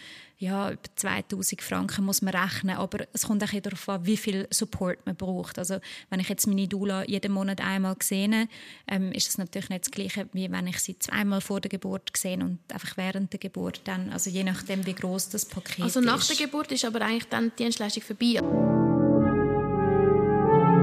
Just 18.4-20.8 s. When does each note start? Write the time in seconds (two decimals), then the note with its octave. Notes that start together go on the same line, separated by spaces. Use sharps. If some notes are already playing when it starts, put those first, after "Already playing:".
Already playing: F2 C3 E3 C#4 D4
18.51 F2 C3 E3 A3 D4
19.15 G#1 F#2 C#3 G#4
19.73 G4
19.79 G#1 F#2 C#3 G#4
20.44 D2 C#3 F3 A4
20.59 G#4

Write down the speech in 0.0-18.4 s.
ja, über 2000 Franken muss man rechnen. Aber es kommt auch darauf an, wie viel Support man braucht. Also wenn ich jetzt meine Dula jeden Monat einmal sehe, ähm, ist das natürlich nicht das Gleiche, wie wenn ich sie zweimal vor der Geburt sehe und einfach während der Geburt dann. Also je nachdem, wie groß das Paket ist. Also nach der Geburt ist aber eigentlich dann die Dienstleistung vorbei.